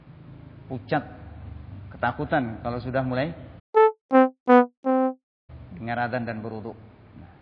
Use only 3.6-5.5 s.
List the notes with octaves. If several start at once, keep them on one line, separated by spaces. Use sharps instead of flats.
A4
C4
B3
C4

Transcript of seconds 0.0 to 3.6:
Pucat ketakutan kalau sudah mulai